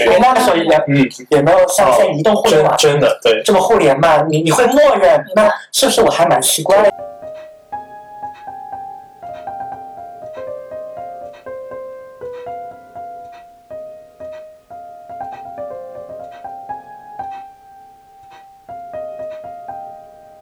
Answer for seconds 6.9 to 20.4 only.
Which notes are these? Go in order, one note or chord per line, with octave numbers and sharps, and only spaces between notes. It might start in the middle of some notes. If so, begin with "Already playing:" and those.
Already playing: F5 G5
D5
D#5
G#5
G#5
G5
G5
F5
D#5
F5
G5
G5
G5
F5
D#5
C5
D5
D#5
F5
D5
C5
C5
B4
F5
F5
F5
D#5
D#5
F5
F5
G5
G5
F5
D5
C5
D5
D#5
F5
G5
G#5
G5
F5
D#5
D#5
F5
G5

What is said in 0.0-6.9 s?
因为那个时候也嗯也没有上线移动互联网真的对这么互联嘛，你你会默认那是不是我还蛮奇怪的？